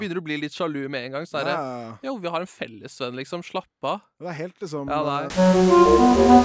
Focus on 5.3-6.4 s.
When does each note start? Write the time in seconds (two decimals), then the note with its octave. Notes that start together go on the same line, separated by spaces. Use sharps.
5.37 F#3
5.54 F#4
5.70 F4
5.85 C2
5.98 B3
6.15 D#2
6.29 B3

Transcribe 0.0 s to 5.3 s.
begynner du å bli litt sjalu med en gang. Sånn Ja. Jo, vi har en fellesvenn, liksom. Slapp av. Det er helt liksom Ja, det er.